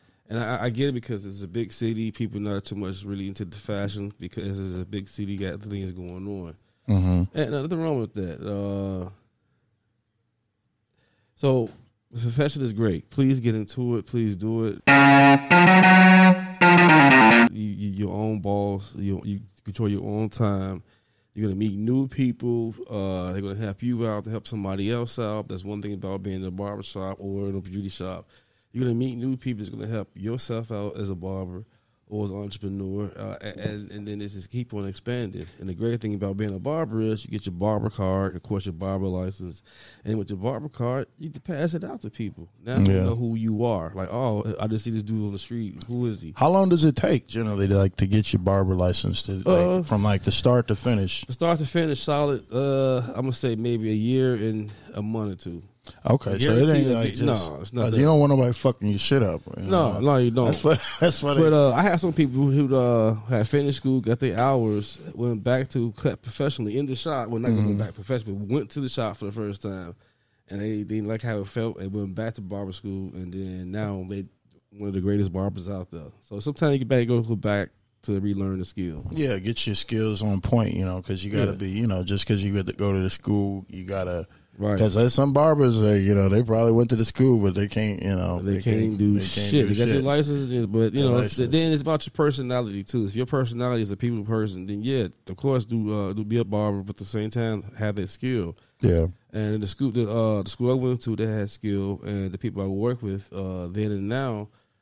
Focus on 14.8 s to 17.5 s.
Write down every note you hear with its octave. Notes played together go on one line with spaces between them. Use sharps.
C#3
F3
F#3
F#3
F3
F3
D#3
C#3
C3
A2
A#2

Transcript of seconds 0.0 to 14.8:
and I, I get it because it's a big city. People not too much really into the fashion because it's a big city. Got things going on. hmm And nothing wrong with that. Uh, so the profession is great. Please get into it. Please do it.